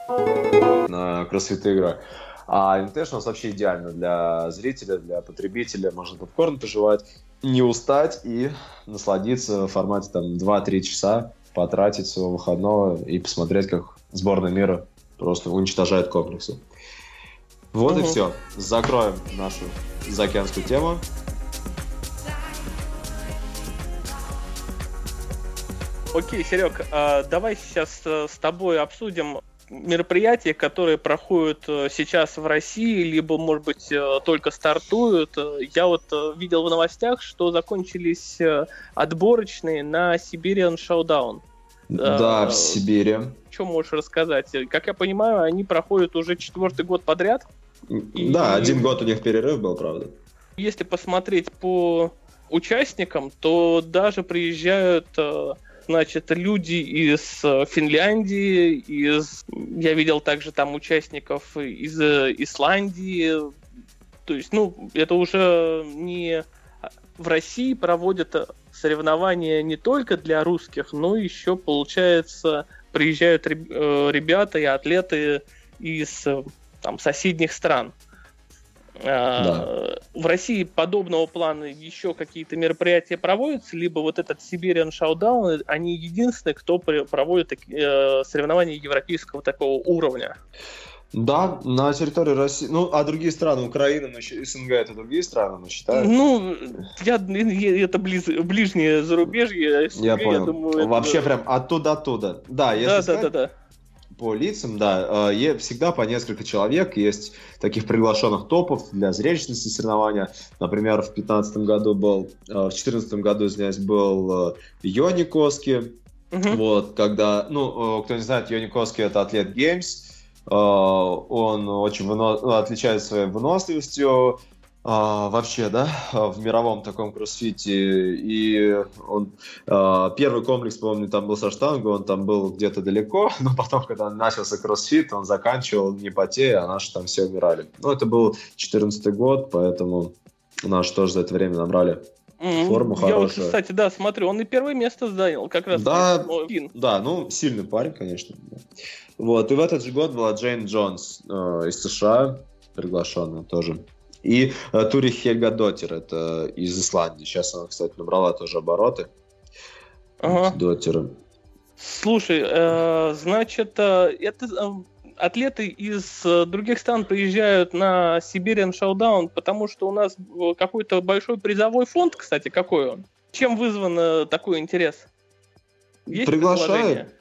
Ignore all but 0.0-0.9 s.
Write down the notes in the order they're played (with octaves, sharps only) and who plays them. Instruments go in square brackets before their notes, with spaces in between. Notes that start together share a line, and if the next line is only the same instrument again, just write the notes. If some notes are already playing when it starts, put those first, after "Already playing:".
Already playing: [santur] F5
B3
[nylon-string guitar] G#4
[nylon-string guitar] A4 [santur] C#5
[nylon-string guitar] G#4
[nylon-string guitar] A4 [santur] C#5
[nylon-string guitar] G#4
[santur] B3 [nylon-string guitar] F4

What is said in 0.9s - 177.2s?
на кроссфит игры. А Invitational вообще идеально для зрителя, для потребителя. Можно попкорн пожевать, не устать и насладиться в формате там 2-3 часа, потратить своего выходного и посмотреть, как сборная мира просто уничтожает комплексы. Вот угу. и все. Закроем нашу заокеанскую тему. Окей, Серег, а давай сейчас э, с тобой обсудим мероприятия, которые проходят э, сейчас в России, либо, может быть, э, только стартуют. Я вот видел в новостях, что закончились отборочные на Siberian Showdown. Да, в Сибири. Что можешь рассказать? Как я понимаю, они проходят уже четвертый год подряд. Да, и... один год у них перерыв был, правда. Если посмотреть по участникам, то даже приезжают значит, люди из э, Финляндии, из... Я видел также там участников из э, Исландии. То есть, ну, это уже не... В России проводят соревнования не только для русских, но еще, получается, приезжают э, ребята и атлеты из там, соседних стран. Да. В России подобного плана еще какие-то мероприятия проводятся, либо вот этот Siberian Showdown, они единственные, кто проводит э, соревнования европейского такого уровня. Да, на территории России. Ну, а другие страны, Украина, ну, СНГ это другие страны, мы считаем? Ну, я, это близ, ближнее зарубежье. СНГ, я понял. Я думаю, Вообще это... прям оттуда-оттуда. Да, если да, сказать, да, да, да по лицам, да, э, всегда по несколько человек. Есть таких приглашенных топов для зрелищности соревнования. Например, в 2015 году был, э, в 2014 году, извиняюсь, был э, Йони Коски. Угу. Вот, когда, ну, кто не знает, Йони Коски это атлет Геймс. Он очень выно... отличается своей выносливостью, а, вообще, да, в мировом таком кроссфите. И он, а, первый комплекс, помню, там был со штангой, он там был где-то далеко, но потом, когда начался кроссфит, он заканчивал не потея, а наши там все умирали. Ну, это был 14 год, поэтому наши тоже за это время набрали форму хорошую. Я вот, кстати, да, смотрю, он и первое место занял, как раз. Да, да, ну, сильный парень, конечно. Вот, и в этот же год была Джейн Джонс э, из США, приглашенная тоже. И э, Тури Хельга Дотер, это из Исландии. Сейчас она, кстати, набрала тоже обороты. Ага. Дотера. Слушай, э, значит, э, это э, атлеты из э, других стран приезжают на Siberian Showdown, потому что у нас э, какой-то большой призовой фонд, кстати, какой он? Чем вызван такой интерес? Есть Приглашают.